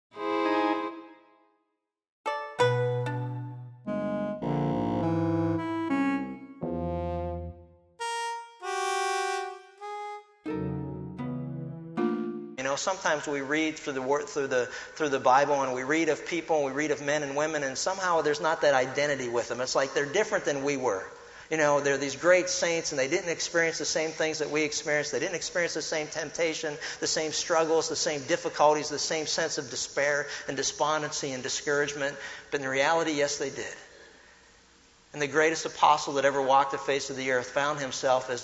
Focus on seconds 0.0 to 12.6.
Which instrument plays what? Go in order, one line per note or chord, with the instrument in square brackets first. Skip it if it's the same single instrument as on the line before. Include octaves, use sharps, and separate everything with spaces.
[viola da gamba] E4 G#4 C5
[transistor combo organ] D#4 G#5
[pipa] A4 D5
[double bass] B2 [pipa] B3 B4
[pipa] D4
[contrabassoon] G1 [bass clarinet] G#3
[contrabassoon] A#1 [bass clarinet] D3
[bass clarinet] G#2
[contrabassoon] E3
[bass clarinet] E4
[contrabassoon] C2 [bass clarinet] C#4
[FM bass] E2 [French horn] F3
[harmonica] A#4
F#4 G4
G#4
[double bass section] E2 C#3 F#3 [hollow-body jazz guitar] D#4 A4 A#4
[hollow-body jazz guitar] C#2 B3 [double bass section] E3
[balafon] A3 D4 F4 [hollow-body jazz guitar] A#3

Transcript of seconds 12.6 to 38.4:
You know, sometimes we read through the through the through the Bible and we read of people and we read of men and women and somehow there's not that identity with them. It's like they're different than we were. You know, they're these great saints and they didn't experience the same things that we experienced. They didn't experience the same temptation, the same struggles, the same difficulties, the same sense of despair and despondency and discouragement. But in reality, yes, they did. And the greatest apostle that ever walked the face of the earth found himself as